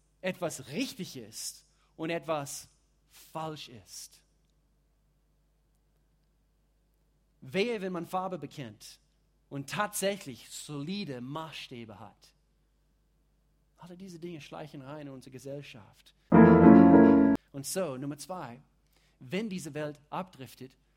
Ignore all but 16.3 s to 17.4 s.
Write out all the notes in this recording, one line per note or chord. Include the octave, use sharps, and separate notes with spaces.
F2 E3 A#3 E4 A4
F3 A3 C#4 E4
A3 C#4 E4 A#4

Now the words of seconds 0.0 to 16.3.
etwas richtig ist und etwas falsch ist. Wehe, wenn man Farbe bekennt und tatsächlich solide Maßstäbe hat. Alle diese Dinge schleichen rein in unsere Gesellschaft.